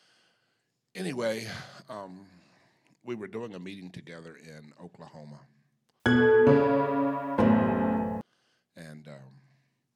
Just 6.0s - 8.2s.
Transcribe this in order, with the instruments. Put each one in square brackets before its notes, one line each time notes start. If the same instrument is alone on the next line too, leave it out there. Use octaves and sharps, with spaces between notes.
[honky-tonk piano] B2 F#6 G#6 [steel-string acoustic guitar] A4
[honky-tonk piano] C#3 C#4 [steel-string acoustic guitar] D5
[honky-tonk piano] A1 B3 C5 [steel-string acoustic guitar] F#2 A2 C#3